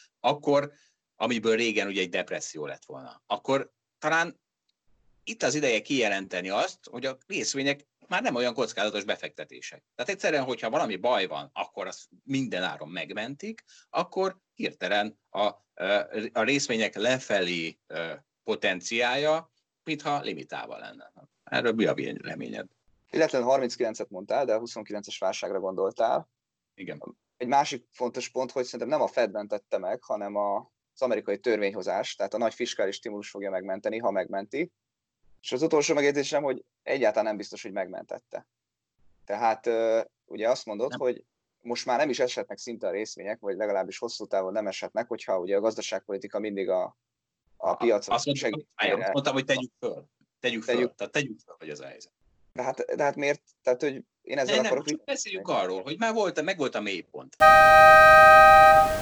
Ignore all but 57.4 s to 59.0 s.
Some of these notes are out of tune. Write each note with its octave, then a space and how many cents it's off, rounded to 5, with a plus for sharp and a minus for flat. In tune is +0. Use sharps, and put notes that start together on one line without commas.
D#5 +10 G5 +0